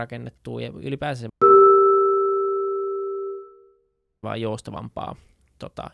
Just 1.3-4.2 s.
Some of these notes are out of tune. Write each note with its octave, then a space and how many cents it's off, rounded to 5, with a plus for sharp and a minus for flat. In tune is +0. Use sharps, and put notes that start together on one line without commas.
G4 +0 A#4 +0 E6 +0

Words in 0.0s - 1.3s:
rakennettua ja ylipäänsä se